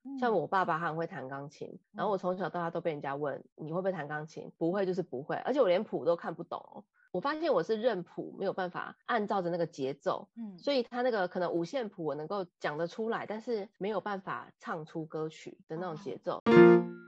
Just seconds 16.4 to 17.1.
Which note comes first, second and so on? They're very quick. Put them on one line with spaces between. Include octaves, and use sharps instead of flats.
A#3 F4 F3